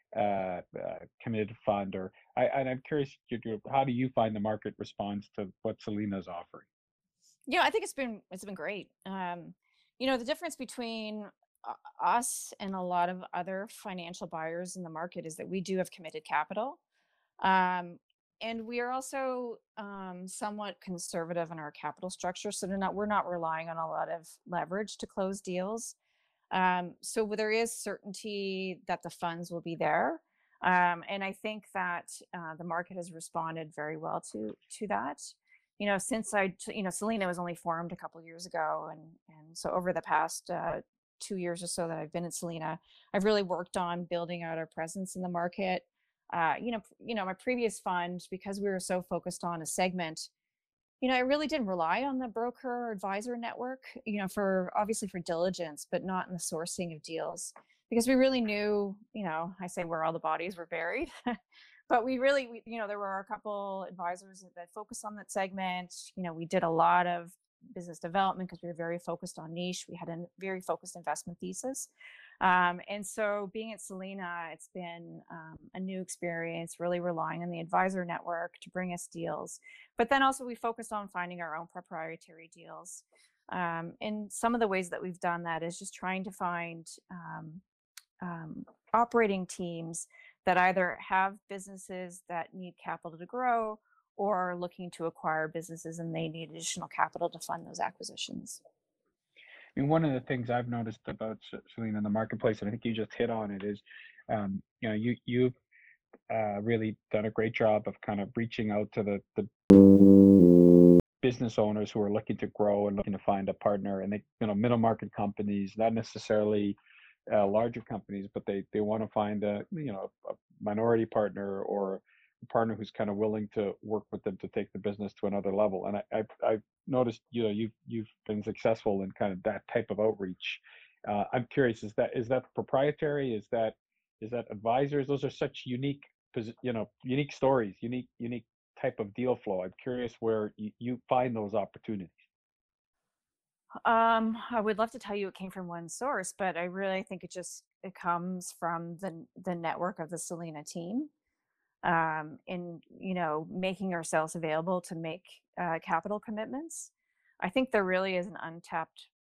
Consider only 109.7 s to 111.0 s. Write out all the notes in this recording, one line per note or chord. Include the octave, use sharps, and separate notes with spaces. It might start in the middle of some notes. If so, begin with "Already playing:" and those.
Already playing: G2
G2
F2